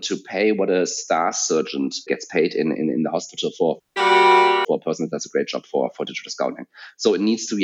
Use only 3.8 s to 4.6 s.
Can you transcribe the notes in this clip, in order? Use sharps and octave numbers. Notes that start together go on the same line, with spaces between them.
G3 A#3 F#4 G4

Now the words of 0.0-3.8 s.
to pay what a star surgeon gets paid in, in, in the hospital for,